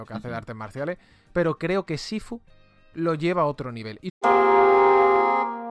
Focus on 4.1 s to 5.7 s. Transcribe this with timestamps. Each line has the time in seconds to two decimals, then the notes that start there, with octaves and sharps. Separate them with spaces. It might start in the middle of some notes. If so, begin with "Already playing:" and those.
4.24 A#3 C4 F4 G4 G#4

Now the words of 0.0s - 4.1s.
que hace de artes marciales, pero creo que Sifu lo lleva a otro nivel. Y